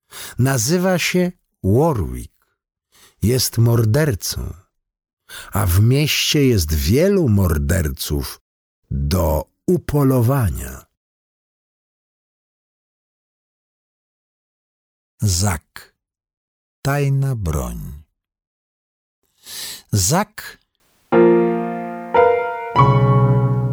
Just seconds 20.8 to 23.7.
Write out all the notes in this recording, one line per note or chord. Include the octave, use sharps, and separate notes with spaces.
F3 A#3 F4
A#4 B4 F5
B1 C#3 B5 C#6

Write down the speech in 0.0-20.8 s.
Nazywa się Warwick jest mordercą, a w mieście jest wielu morderców do upolowania. Zak. Tajna broń. Zak